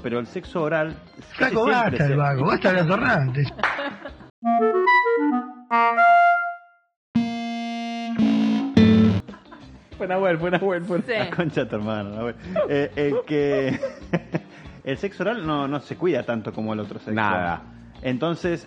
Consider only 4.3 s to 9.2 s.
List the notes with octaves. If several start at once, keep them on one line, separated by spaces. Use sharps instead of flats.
A#3
A4
F#4
B5
A#4
D4
B3
A#3
F5
A#3
A3 C#4
F2 G#2 F#3 A3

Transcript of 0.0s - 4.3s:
pero el sexo oral. Flaco, basta el vago, basta de atorrantes.